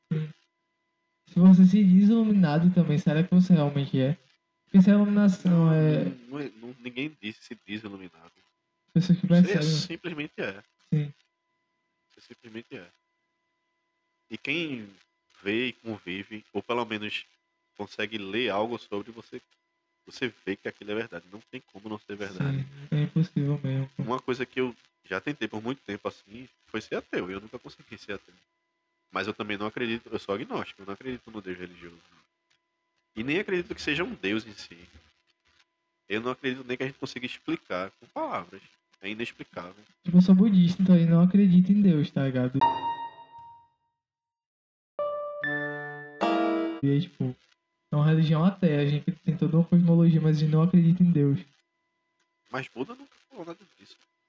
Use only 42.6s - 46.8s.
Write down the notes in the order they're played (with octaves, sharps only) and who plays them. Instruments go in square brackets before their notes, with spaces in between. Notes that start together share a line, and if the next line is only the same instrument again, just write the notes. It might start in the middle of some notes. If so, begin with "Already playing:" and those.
[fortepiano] A#5
[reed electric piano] D5
[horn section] D3 [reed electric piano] A6
[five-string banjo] G#3 A#3 [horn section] E4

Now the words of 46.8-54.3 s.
E aí, tipo, é uma religião até, a gente tem toda uma cosmologia, mas a gente não acredita em Deus. Mas Buda nunca falou nada disso.